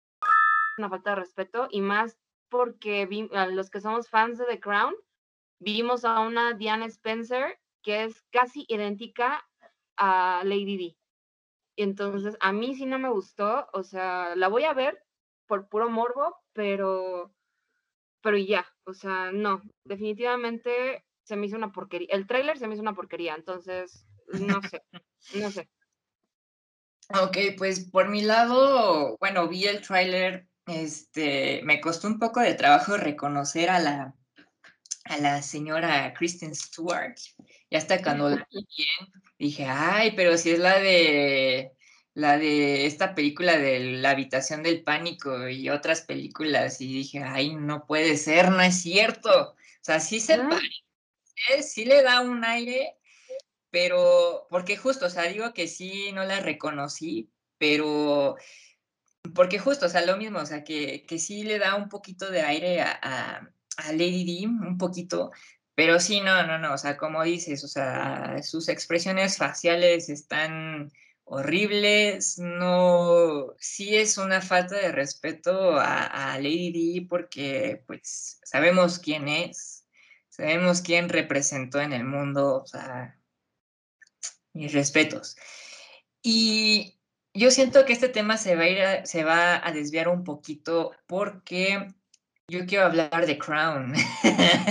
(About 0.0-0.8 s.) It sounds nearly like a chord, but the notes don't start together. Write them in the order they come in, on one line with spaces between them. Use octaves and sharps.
D#6 G#6 E6 A6